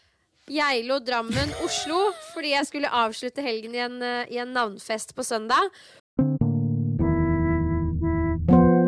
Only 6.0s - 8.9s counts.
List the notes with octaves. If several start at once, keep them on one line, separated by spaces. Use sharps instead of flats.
D3 C4
A2 D3 A#3
D1 E2 D#3 E4
E4
F3 B3 C5 F#5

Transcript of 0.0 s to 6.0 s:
Geilo, Drammen, Oslo. Fordi jeg skulle avslutte helgen i en, eh, i en navnfest på søndag.